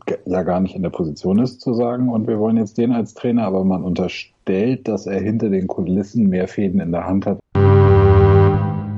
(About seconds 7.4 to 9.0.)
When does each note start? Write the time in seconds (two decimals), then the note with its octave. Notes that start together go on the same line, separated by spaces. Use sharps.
7.55 G2 C#3
7.88 E2
8.21 D#3
8.54 G#2